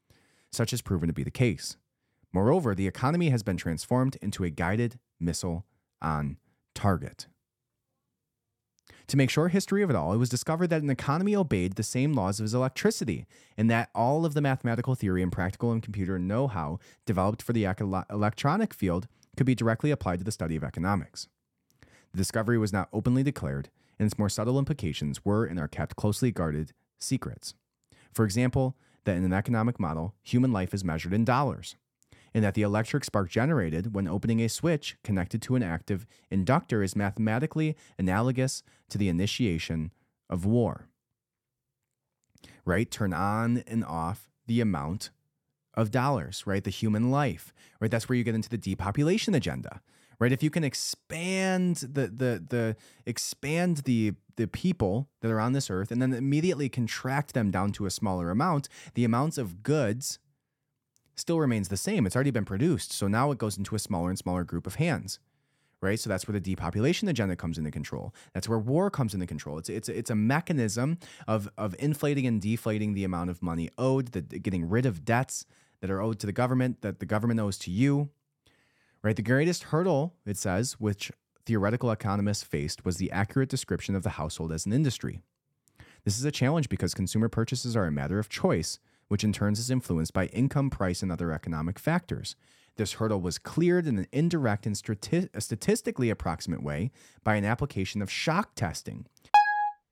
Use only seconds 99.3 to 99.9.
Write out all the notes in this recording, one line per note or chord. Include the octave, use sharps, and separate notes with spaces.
G#5